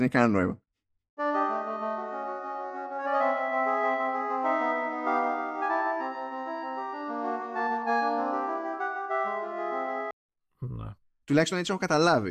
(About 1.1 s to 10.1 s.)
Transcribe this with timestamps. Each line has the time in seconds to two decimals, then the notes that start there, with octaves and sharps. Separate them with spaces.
1.19 D4 D5
1.33 G4 D#5
1.49 A3
1.66 A3
1.80 A3
1.97 F#4
2.12 C#4
2.27 F#4
2.43 C#4
2.58 F#4
2.74 C#4
2.90 C#4
2.98 C#5
3.05 C#4 D5
3.13 D#5
3.20 C4 E5
3.35 C4
3.52 C4
3.66 G#4
3.82 C4
3.98 C4
4.13 G#4
4.29 C4
4.44 D#4 E5
4.60 B3
4.76 D#4
4.90 B3
5.06 G4 F5
5.22 D#4
5.37 G4
5.53 G4
5.61 G#5
5.69 E4 A5
5.84 E4
5.99 C4 A#5
6.15 C4
6.31 C4
6.46 E4
6.62 C4
6.77 G4
6.92 D4
7.08 A#3
7.23 F#4
7.39 A#3
7.55 A#3 A5
7.70 A#3
7.86 A#3 G#5
8.01 D4
8.17 C4
8.32 G4
8.47 E4
8.64 G4
8.79 G4 F#5
8.95 G4
9.09 G4 E5
9.25 G#3
9.41 F4
9.57 G#4
9.71 C4
9.87 G#4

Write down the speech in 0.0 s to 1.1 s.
Δεν έχει κανένα νόημα.